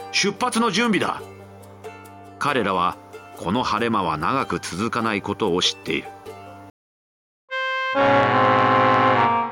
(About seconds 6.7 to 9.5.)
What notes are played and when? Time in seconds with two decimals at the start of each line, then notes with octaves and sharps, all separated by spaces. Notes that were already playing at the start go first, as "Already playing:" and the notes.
7.51 C5
7.95 G#2 B2 C#4
8.33 C4
9.15 A#3